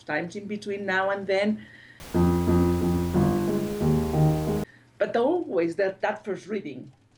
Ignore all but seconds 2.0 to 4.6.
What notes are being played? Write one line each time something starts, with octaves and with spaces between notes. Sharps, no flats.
F2
F2
F2
G1
G#3
D#2
D#3
G#3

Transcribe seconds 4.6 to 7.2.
but always that, that first reading